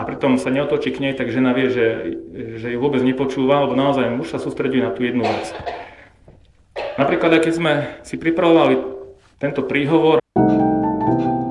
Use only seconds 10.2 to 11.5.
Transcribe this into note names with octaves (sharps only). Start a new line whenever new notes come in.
C2 C3 D#3 A3 D#4 F#5
G5
A5
A5
C3 E3 B3 E4 G5
G5